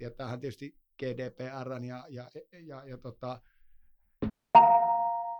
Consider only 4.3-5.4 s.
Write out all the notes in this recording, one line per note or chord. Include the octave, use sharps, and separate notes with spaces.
F5 A#5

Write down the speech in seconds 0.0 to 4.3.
Ja tämähän tietysti GDPR ja, ja, ja, ja tota,